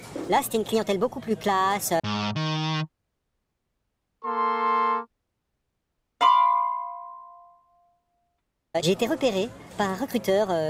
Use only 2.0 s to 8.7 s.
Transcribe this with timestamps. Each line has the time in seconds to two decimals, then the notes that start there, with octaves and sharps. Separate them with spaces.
2.04 G#2
2.36 D#3
4.25 A#3 A4 C6
6.21 F5 B5 C6 D6